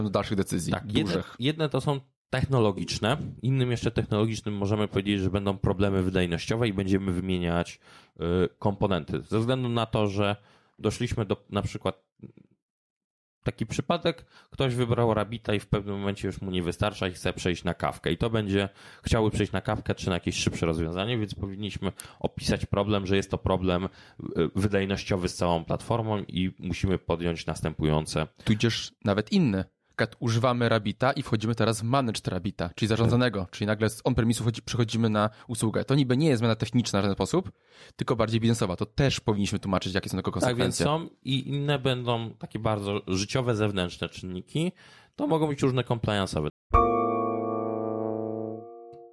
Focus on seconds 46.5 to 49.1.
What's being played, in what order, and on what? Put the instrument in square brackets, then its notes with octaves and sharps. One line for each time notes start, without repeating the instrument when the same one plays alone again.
[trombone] A2 [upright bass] B3 [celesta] F4 A#4 F5 [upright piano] C#6 D6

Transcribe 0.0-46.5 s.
do dalszych decyzji. Tak, jedne, jedne to są technologiczne. Innym jeszcze technologicznym możemy powiedzieć, że będą problemy wydajnościowe i będziemy wymieniać y, komponenty. Ze względu na to, że doszliśmy do na przykład taki przypadek, ktoś wybrał Rabita i w pewnym momencie już mu nie wystarcza i chce przejść na kawkę. I to będzie, chciałby przejść na kawkę czy na jakieś szybsze rozwiązanie, więc powinniśmy opisać problem, że jest to problem y, wydajnościowy z całą platformą i musimy podjąć następujące. Tu idziesz nawet inny używamy Rabita i wchodzimy teraz w managed Rabita, czyli zarządzanego, czyli nagle z on-premisu przechodzimy na usługę. To niby nie jest zmiana techniczna w ten sposób, tylko bardziej biznesowa. To też powinniśmy tłumaczyć, jakie są tego konsekwencje. Tak, więc są i inne będą takie bardzo życiowe, zewnętrzne czynniki. To mogą być różne compliance'owe,